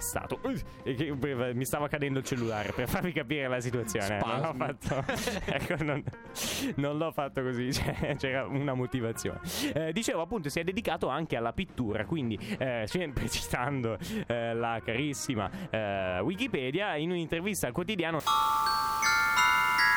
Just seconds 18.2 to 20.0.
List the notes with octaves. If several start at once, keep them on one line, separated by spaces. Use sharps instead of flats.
A5 C#6 D6 E6 F6
G6
F6 G6 A6 C7 C#7
B5 E6 F#6 C7 F7
G#6 A#6 B6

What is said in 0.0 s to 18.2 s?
stato. Uh, mi stava cadendo il cellulare per farvi capire la situazione. Spasmi. Non ho fatto ecco, non, non, l'ho fatto così, cioè, c'era una motivazione. Eh, dicevo appunto, si è dedicato anche alla pittura, quindi eh, sempre citando eh, la carissima eh, Wikipedia, in un'intervista al quotidiano